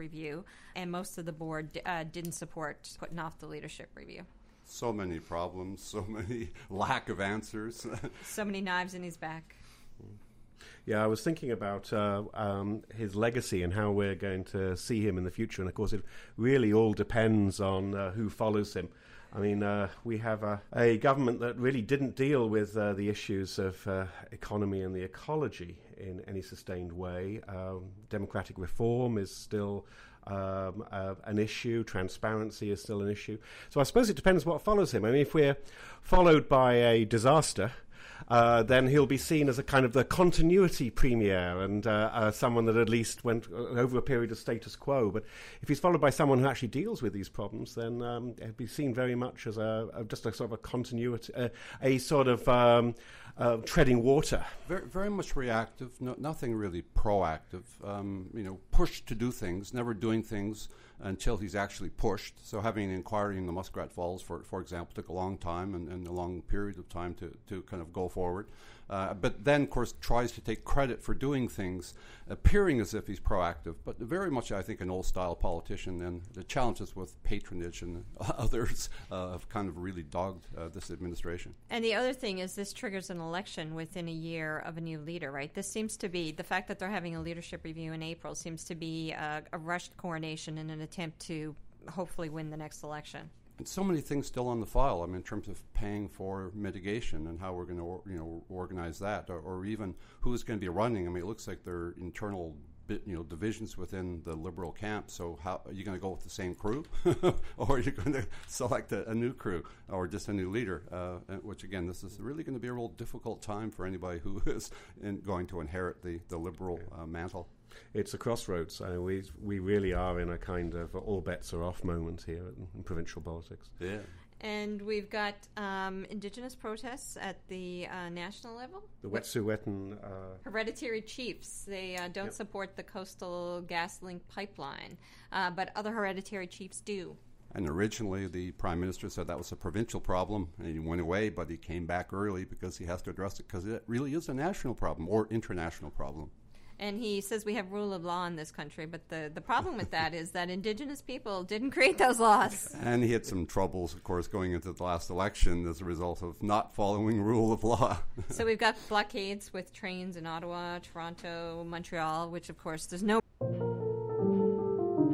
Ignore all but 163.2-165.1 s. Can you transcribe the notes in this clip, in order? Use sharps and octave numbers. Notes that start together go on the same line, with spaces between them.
A#2 F3 C5
A#4
A4
A4
A2 G3 G4
A4
G4
F4
D3 D#4